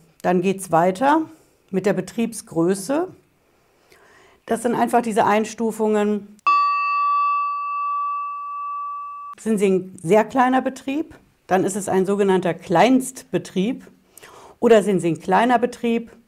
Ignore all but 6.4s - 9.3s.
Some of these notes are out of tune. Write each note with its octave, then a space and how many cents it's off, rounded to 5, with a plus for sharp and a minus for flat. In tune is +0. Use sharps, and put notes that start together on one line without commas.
D6 -35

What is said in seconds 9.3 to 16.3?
Sind Sie ein sehr kleiner Betrieb, dann ist es ein sogenannter Kleinstbetrieb. Oder sind Sie ein kleiner Betrieb,